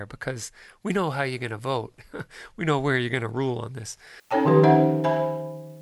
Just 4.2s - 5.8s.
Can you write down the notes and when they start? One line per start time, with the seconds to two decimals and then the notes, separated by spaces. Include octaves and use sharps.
4.31 C#4 D#4 A4 C#5 G5 A5
4.45 D3 D#3 F3 G4 B4
4.63 C#4 D#4 C5 E5 F#5
5.04 C5 E5 G#5 B5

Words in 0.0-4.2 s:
because we know how you're going to vote. we know where you're going to rule on this.